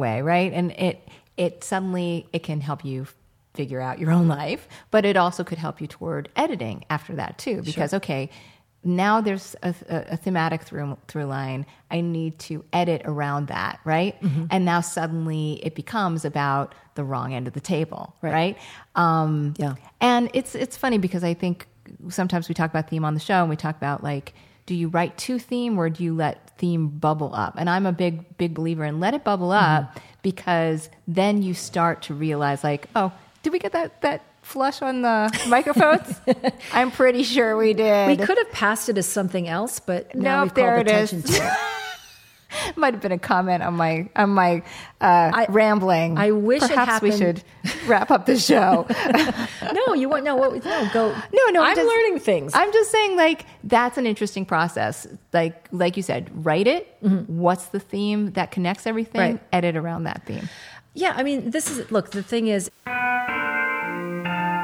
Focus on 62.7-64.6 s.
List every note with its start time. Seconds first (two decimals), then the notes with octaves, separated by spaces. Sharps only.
62.87 B3 B4
63.28 A#3 D4 A4 A#4 C5
63.82 F3
64.25 F3 D#4 F4 F5 A5